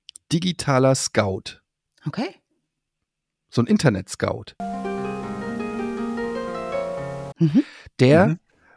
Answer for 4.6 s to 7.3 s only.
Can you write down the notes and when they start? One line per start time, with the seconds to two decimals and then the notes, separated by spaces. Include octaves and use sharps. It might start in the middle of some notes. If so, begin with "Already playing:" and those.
Already playing: G3 A#4 F5
4.73 C4
4.84 G4
4.97 C3
5.04 G#4
5.23 G#2 G#4
5.41 A#4
5.48 A#3
5.59 G#4
5.73 A#3
5.79 G4
5.97 A#3 G#4
6.17 A#4
6.23 F3
6.35 C5
6.47 F3
6.54 E5
6.72 F2 C#5
6.97 C#3